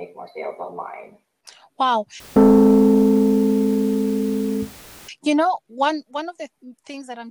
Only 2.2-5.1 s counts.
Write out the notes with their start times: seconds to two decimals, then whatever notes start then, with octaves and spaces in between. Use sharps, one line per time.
2.36 G#3 C4 A4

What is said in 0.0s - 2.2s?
make more sales online. Wow.